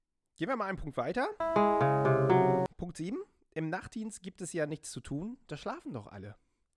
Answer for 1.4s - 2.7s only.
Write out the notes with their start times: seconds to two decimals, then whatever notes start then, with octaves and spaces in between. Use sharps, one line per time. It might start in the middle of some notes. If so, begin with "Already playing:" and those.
Already playing: E4
1.56 G#3
1.81 C#3
2.05 C3
2.30 F#3